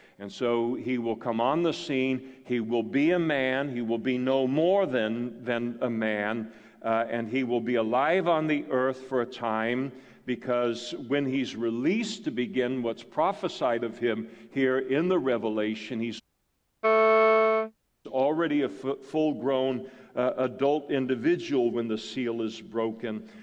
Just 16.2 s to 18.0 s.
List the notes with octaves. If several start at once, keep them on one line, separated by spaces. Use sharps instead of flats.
A3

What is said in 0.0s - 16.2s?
And so he will come on the scene. He will be a man. He will be no more than, than a man. Uh, and he will be alive on the earth for a time because when he's released to begin what's prophesied of him here in the Revelation, he's